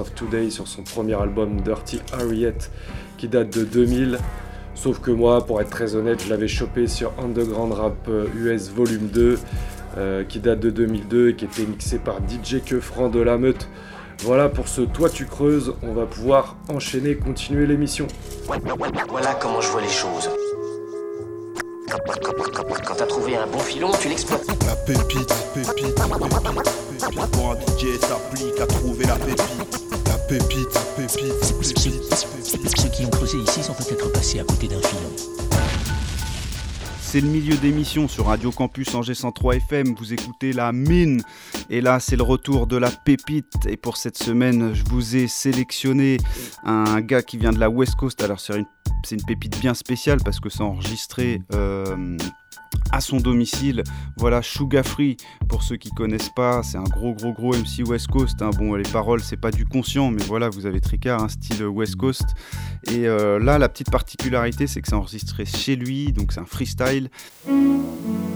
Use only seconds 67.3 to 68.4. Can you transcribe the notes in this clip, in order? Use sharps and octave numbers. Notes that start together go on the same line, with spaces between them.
E2 E3 C#4
F#2 E3 A3